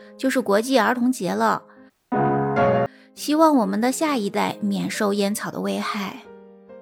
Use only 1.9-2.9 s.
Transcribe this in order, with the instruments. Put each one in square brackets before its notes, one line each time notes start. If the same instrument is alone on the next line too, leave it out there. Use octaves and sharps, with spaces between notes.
[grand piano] C#2 C#3 G#3 B3
B1 B2 G#3 C#5 F5